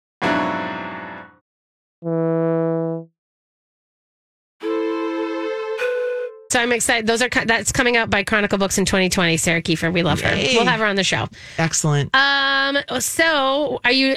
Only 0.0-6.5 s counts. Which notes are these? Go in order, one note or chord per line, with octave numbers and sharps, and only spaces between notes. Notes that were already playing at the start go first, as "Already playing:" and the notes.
F2 G#2 B2 F#3 D4 E4
E3
E4 A4 C5
B4